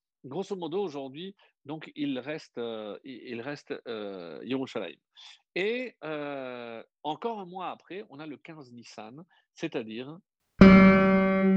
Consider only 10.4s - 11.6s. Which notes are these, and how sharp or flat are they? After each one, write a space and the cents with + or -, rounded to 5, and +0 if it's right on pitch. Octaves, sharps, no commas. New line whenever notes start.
G3 -40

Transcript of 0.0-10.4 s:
grosso modo, aujourd'hui, donc il reste, euh, il reste euh, Yerushalayim. Et euh, encore un mois après, on a le 15 Nissan, c'est-à-dire